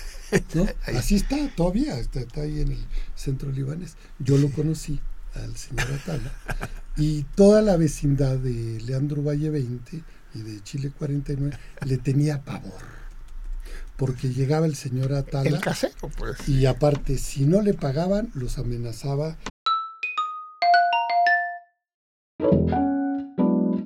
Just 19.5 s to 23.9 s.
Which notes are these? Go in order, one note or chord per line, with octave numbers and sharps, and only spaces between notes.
E6
D#7
D#6
F5
F#6
A#5
F5
A6
D#4 E4 A4 B4 C#5
E1
C#4 F#5
F#3 G#3 B3 D4 E4